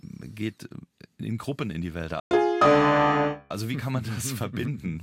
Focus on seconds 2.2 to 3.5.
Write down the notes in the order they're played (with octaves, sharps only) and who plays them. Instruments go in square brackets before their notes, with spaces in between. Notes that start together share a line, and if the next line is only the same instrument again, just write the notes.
[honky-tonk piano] F4 G#4
[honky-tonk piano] C#2 D5 D#6 [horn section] D3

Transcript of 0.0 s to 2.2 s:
äh, geht in Gruppen in die Wälder?